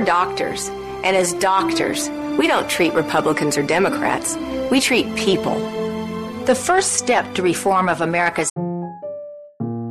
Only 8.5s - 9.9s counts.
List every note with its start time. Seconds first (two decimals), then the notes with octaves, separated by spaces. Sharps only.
8.56 F3
8.82 G#5
9.02 D5
9.60 A#2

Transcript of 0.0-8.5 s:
doctors. And as doctors, we don't treat Republicans or Democrats, we treat people. The first step to reform of America's